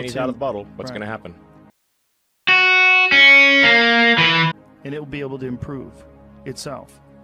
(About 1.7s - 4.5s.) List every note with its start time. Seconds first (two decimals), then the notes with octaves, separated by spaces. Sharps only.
2.48 F#4
3.12 C#4
3.63 A#3
4.18 E3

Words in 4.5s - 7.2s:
and it will be able to improve itself.